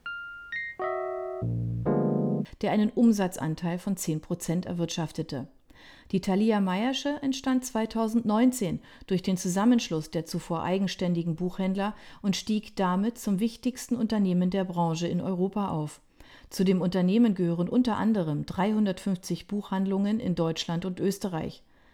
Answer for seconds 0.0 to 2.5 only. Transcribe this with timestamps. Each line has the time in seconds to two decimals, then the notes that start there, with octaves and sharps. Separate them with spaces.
0.06 F6
0.52 A#6 C7
0.79 F#4 D#5 E5
1.42 A#1
1.86 D3 F3 G3 G#3 A#3 B3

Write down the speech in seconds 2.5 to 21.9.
der einen Umsatzanteil von 10 Prozent erwirtschaftete. Die Thalia Meiersche entstand 2019 durch den Zusammenschluss der zuvor eigenständigen Buchhändler und stieg damit zum wichtigsten Unternehmen der Branche in Europa auf. Zu dem Unternehmen gehören unter anderem 350 Buchhandlungen in Deutschland und Österreich.